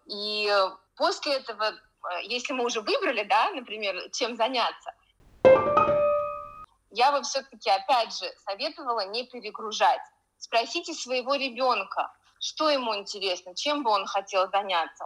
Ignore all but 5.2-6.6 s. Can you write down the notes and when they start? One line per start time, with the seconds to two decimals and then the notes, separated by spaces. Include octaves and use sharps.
5.45 C5
5.55 D6
5.66 D5
5.77 D#6
5.87 D5